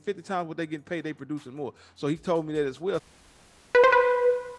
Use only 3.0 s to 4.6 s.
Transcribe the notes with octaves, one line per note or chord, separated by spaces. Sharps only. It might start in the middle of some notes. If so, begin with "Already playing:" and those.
B4
C5
B4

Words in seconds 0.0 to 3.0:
50 times what they're getting paid, they producing more. So he told me that as well.